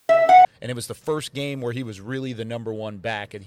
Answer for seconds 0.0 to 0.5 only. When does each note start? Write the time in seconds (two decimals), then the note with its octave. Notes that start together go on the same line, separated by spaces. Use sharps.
0.09 E5
0.29 F#5